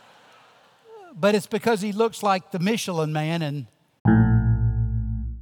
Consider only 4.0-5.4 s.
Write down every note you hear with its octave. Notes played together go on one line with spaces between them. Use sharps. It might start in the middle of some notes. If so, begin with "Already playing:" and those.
A#1 A2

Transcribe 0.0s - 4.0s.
but it's because he looks like the Michelin man. And